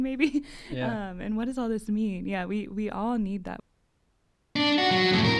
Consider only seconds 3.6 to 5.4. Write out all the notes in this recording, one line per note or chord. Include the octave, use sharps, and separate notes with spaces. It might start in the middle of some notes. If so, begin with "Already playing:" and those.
D4
F#4
F#3
F2 A2
A#4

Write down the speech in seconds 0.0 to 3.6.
Maybe, yeah. um, and what does all this mean? Yeah, we we all need that.